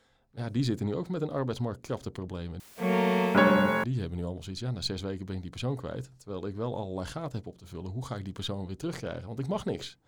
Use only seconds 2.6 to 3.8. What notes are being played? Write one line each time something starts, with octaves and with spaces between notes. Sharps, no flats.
F#3 A3 A#3
F1 G2 C#5